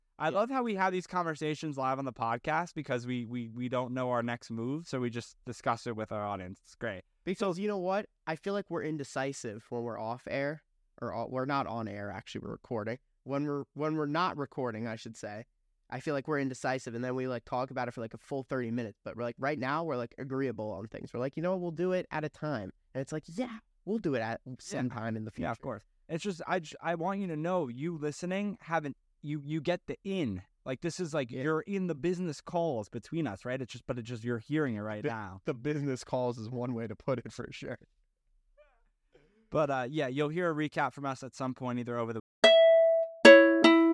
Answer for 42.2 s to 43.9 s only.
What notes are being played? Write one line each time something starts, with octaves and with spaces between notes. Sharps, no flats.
E5
E4 C#5
E4